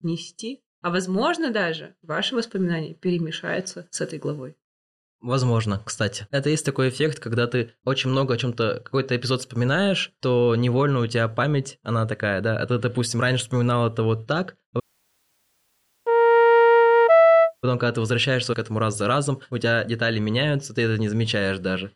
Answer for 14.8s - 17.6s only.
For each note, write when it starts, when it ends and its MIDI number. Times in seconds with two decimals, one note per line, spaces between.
16.08 17.05 70
17.08 17.45 76